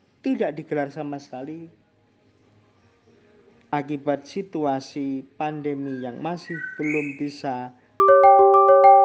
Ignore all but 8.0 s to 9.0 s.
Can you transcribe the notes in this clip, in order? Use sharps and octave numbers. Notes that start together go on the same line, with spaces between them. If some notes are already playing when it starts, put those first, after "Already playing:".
Already playing: G4 D6
C#5
G5
G4
D6
C#5
G5